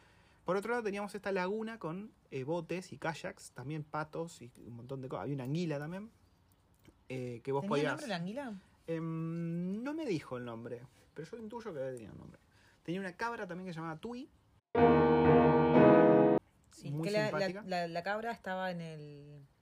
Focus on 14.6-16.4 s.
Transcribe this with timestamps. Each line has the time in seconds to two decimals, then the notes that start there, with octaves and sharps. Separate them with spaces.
14.75 E2 D#3 A#3
15.24 E2 D#3 A#3
15.74 C#3 E3 G#3 B3 D#4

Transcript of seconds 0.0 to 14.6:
Por otro lado teníamos esta laguna con eh, botes y kayaks, también patos y un montón de cosas. Había una anguila también. eh, que vos ¿Tenía podías... nombre la anguila? Em, no me dijo el nombre, pero yo intuyo que tenía un nombre. Tenía una cabra también que se llamaba Tui,